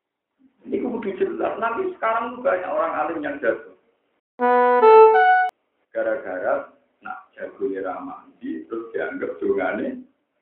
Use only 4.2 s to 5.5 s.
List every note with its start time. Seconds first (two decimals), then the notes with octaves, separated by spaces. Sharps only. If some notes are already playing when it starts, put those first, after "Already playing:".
4.41 B3
4.82 A4
5.14 F#5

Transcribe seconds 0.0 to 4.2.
ini kudu jelas nanti sekarang banyak orang alim yang jatuh